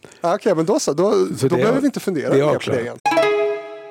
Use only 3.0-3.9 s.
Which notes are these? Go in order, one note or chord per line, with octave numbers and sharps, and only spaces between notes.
G#5
E4
E5
G#4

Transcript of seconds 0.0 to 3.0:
Ja, Okej, men då så. Då, Mm. Så då behöver vi inte fundera mer på det igen.